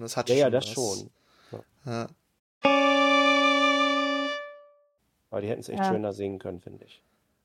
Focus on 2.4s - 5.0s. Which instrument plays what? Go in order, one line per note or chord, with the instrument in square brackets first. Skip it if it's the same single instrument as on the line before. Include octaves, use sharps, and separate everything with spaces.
[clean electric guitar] C#4 [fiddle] D5 [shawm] D6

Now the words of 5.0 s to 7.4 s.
Aber die hätten es echt ja. schöner singen können, finde ich.